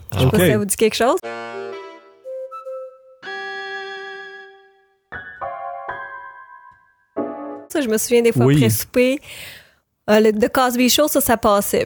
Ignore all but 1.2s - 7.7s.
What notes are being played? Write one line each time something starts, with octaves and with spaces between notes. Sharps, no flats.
A#2
G4
E4
C5
E6
C5
G4 G#6
F#6 G#6 A6
C#5 E5 F5 G5 C6 C#6
B5 C6 G6 G#6
B3 D4 F4 G#4 C#5 E5